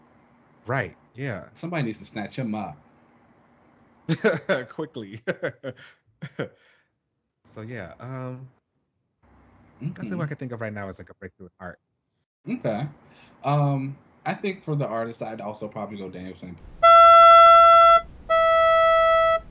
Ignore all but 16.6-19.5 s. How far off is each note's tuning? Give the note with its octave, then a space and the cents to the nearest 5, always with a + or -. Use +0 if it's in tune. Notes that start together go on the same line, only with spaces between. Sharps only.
E5 +35
E5 -10